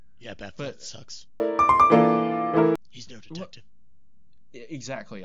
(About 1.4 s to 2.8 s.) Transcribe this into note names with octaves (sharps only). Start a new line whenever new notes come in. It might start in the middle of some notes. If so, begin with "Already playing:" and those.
Already playing: A3 E4 A#4 D5
D6
C6
D6
E3 A#3 D4 F4 A4
E3 A3 E4 A#4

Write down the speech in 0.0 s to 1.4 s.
Yeah, Batfleck But- sucks.